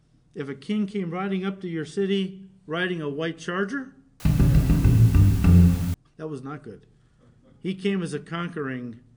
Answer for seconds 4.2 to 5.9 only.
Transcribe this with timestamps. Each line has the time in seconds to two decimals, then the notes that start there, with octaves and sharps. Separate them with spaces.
4.25 D3
4.40 C#3
4.54 D3
4.70 E3
4.84 A2
5.14 G2
5.44 F2